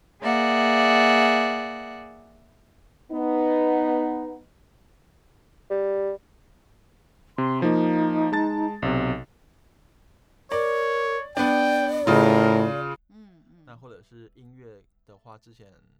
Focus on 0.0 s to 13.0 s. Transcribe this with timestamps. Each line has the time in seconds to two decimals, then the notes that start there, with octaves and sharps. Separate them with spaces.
0.22 A#3 G#4 D5 E5 F#5
3.12 B3 D#4
5.70 G3
7.38 C3 C6
7.62 F3 A#3 D#4
8.32 G#3 A5 A6
8.82 B1 C3
10.52 A#4 C#5 D5
11.37 B3 D4 D5 G5
12.07 A2 C#3 F4 A#4